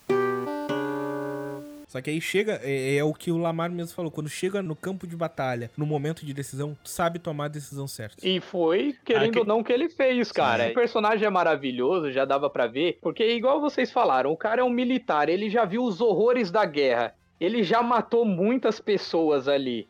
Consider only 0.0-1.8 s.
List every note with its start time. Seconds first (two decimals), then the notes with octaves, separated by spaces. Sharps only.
0.10 B2 G4
0.46 D4
0.69 C#3 D4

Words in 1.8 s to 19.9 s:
Só que aí chega, é, é o que o Lamar mesmo falou, quando chega no campo de batalha, no momento de decisão, sabe tomar a decisão certa. E foi, querendo Ah, que- ou não, que ele fez, cara. Sim. O personagem é maravilhoso, já dava pra ver, porque igual vocês falaram, o cara é um militar, ele já viu os horrores da guerra. Ele já matou muitas pessoas ali.